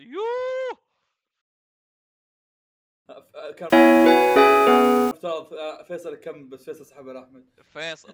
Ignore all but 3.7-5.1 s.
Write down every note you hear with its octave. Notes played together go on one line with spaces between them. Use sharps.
B3 E4 C#5 E5 G#5
F#4 B4 G#5
C#4 G#4 E5 G#5
B3 G#4 B4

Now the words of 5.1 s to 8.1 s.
افترض آه، فيصل كم بس فيصل سحب على أحمد. فيصل